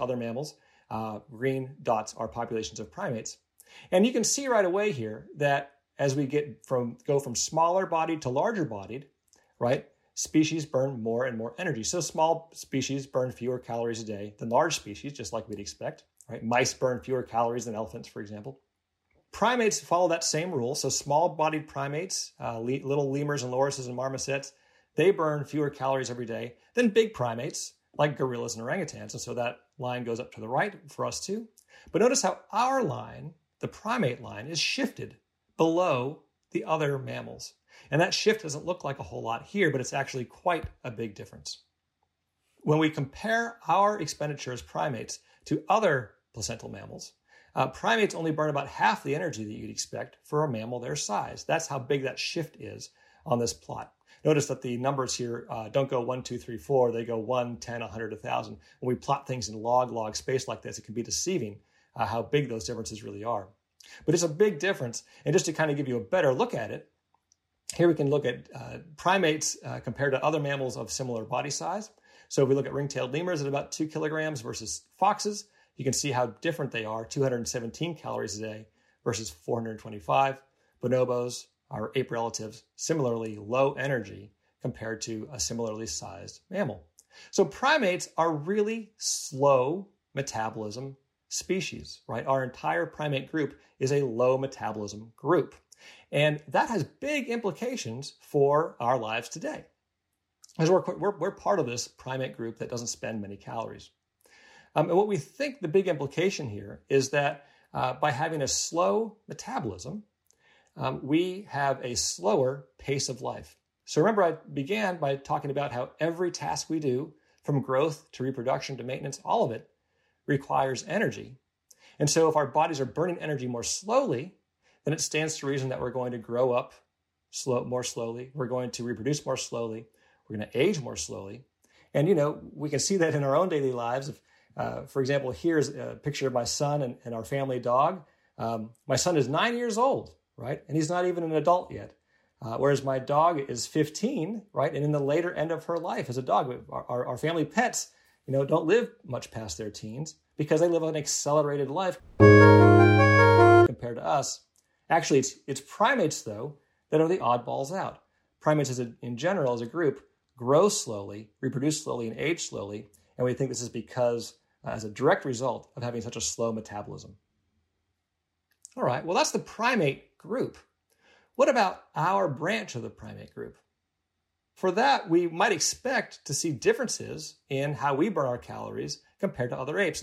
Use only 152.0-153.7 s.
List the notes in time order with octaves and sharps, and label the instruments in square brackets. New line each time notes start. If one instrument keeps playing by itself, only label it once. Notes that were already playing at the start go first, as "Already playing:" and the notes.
[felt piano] G#2 G#3 [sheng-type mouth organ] C#5
[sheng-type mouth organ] A#4
F4
G5
C#5
A#4
F4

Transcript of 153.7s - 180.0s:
compared to us. Actually, it's, it's primates, though, that are the oddballs out. Primates, as a, in general, as a group, grow slowly, reproduce slowly, and age slowly. And we think this is because, uh, as a direct result of having such a slow metabolism. All right, well, that's the primate group. What about our branch of the primate group? For that, we might expect to see differences in how we burn our calories compared to other apes.